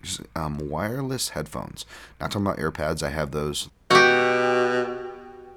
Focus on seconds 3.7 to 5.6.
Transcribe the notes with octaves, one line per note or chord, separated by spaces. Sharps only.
B2 F#4 G4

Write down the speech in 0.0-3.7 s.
just, um, wireless headphones. Not talking about AirPods. I have those